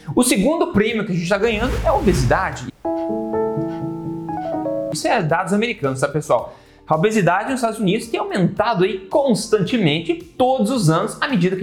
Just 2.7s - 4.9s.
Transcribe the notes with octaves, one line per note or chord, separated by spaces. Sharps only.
E4 E5 G#5
A3
A4
E3
E3
E3
D#4 G#5
F#5
E5
D#4 D#5 F#5
C#5 E5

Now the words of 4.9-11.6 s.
Isso é dados americanos, tá, pessoal? A obesidade nos Estados Unidos tem aumentado aí constantemente todos os anos à medida que